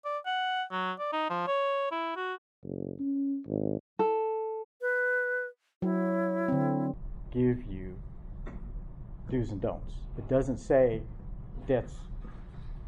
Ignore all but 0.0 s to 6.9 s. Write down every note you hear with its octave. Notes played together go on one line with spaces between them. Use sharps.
D5
F#5
F#3
D5
D#4
F3
C#5
E4
F#4
F#1
C#4
G#1
A4
B4
F#3 E4
D3 C4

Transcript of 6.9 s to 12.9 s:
give you do's and don'ts. It doesn't say debt's